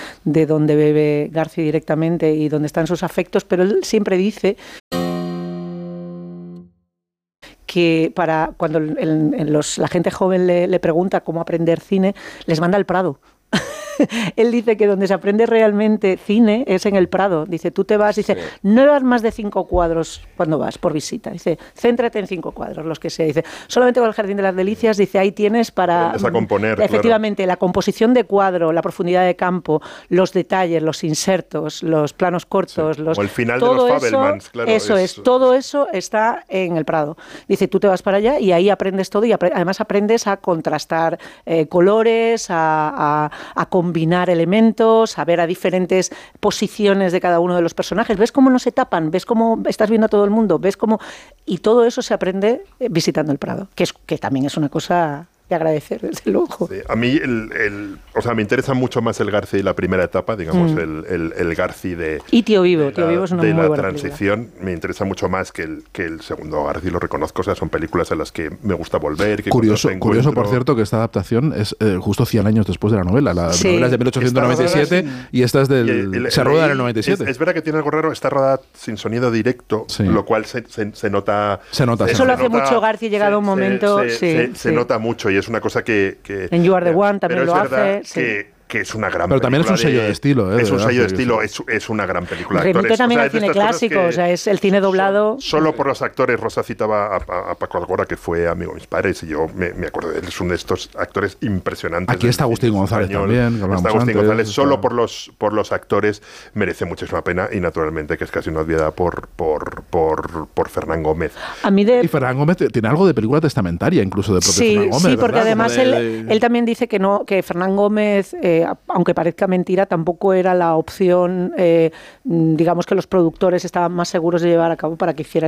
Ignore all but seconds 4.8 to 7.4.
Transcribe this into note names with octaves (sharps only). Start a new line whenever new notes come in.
F2 C4 F#4 C5 D#5